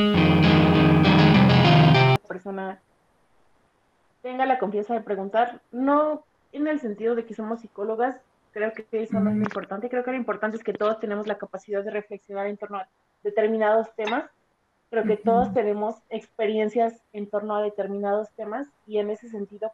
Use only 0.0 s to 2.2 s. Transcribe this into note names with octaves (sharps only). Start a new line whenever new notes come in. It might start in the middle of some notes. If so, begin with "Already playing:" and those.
Already playing: G#3
F2 D#3
F2 D#3 G#3
F2 D#3
F2 D#3 G3
G#3
F2 C3 G3
G#3
F2 C3 D#3 F4
C3 G4